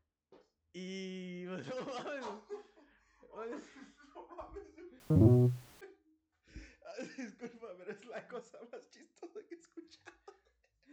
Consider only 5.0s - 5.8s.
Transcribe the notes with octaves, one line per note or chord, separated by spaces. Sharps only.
D#3
F#2
A2
B2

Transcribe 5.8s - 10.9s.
Disculpa, pero es la cosa más chistosa que he escuchado.